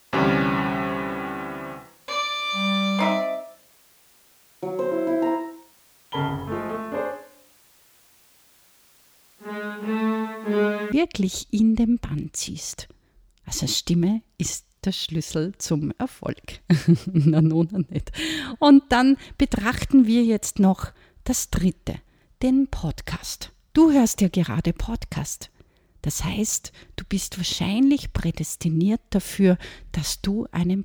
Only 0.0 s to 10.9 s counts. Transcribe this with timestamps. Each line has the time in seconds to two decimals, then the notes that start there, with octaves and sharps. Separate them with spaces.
0.13 D2 C3 E3 G3 C#4
2.08 D5
2.54 G3
2.99 C4 D#4 E5
4.63 F#3
4.79 C5
4.91 E4
5.07 E4
5.22 A#5
6.12 D1 C#3 A#4 A5 B5 G7
6.29 F#1
6.47 F3 G#3 A3
6.69 A3
6.92 D4 G#4 C5 C#5
9.44 G#3
9.82 A3
10.47 G#3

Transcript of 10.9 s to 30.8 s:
wirklich in den Bann ziehst. Also Stimme ist der Schlüssel zum Erfolg. Na nun nicht. Und dann betrachten wir jetzt noch das dritte, den Podcast. Du hörst ja gerade Podcast. Das heißt, du bist wahrscheinlich prädestiniert dafür, dass du einen